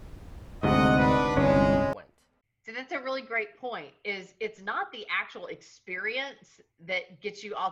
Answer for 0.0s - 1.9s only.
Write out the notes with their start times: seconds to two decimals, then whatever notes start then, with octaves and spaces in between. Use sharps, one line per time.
0.63 D2 G#2 C3 A4 D#5 F#5
0.99 D4 B4
1.36 G1 C2 G#3 C#4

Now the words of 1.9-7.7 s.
went. So that's a really great point. Is it's not the actual experience that gets you all